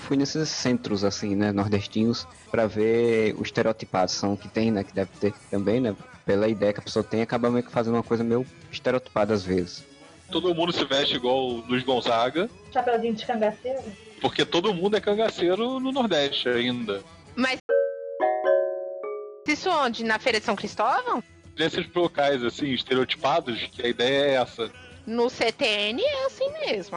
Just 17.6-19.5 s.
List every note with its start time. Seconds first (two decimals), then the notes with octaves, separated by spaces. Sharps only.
17.69 A#4 C#5
18.20 F4 G4 D#5 E5 F#5
18.44 F#4 C#5 D#5
19.03 G#4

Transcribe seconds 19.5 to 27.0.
isso onde? Na Feira de São Cristóvão? Nesses locais, assim, estereotipados, que a ideia é essa. No CTN é assim mesmo.